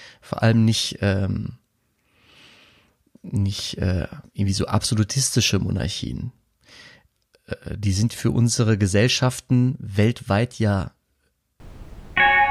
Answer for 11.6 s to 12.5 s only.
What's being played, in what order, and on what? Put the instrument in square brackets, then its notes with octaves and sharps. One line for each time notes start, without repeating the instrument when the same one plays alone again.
[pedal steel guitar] F#4 C#5 [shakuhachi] G#5